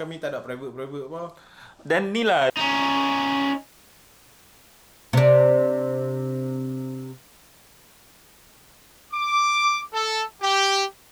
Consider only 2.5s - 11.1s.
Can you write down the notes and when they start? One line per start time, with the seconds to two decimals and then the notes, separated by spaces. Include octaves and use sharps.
2.57 C#4 D#4
5.13 C3 D4
9.13 D6
9.93 A4
10.42 G4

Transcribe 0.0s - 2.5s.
kami tak ada private-private apa. Dan ni lah